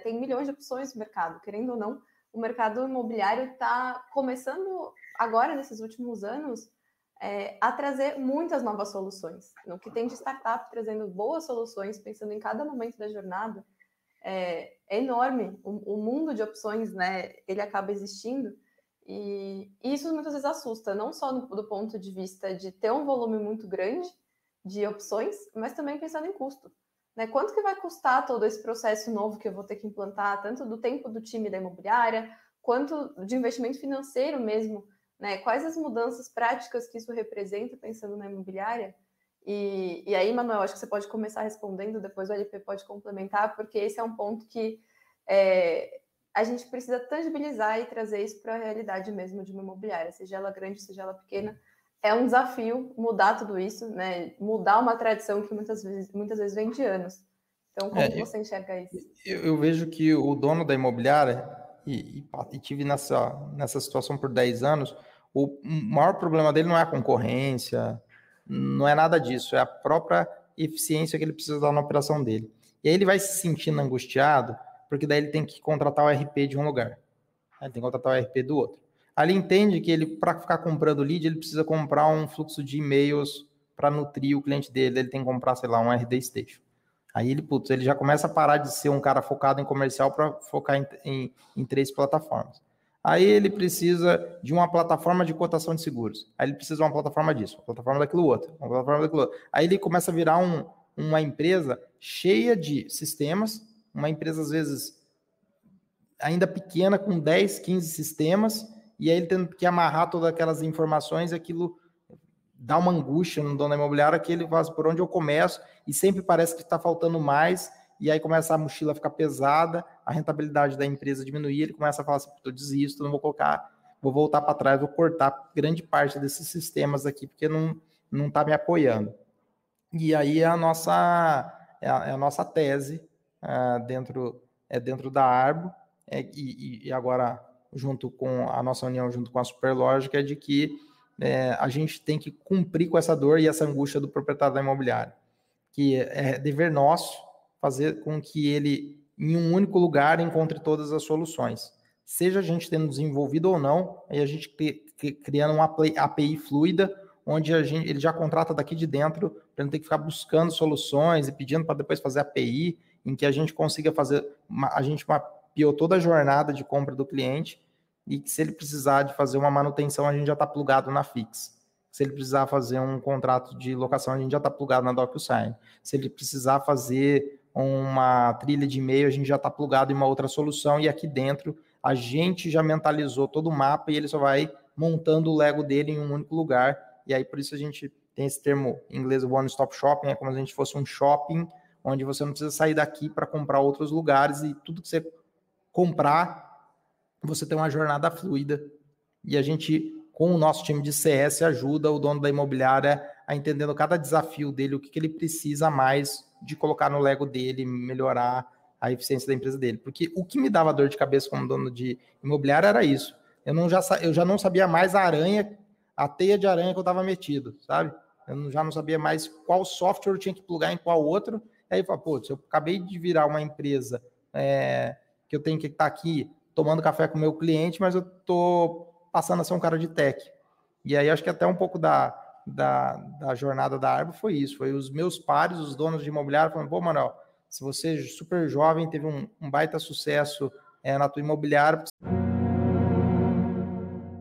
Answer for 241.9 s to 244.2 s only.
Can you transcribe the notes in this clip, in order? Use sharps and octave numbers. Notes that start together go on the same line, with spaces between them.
F#2 B2 D#3 F3 F#3 A#3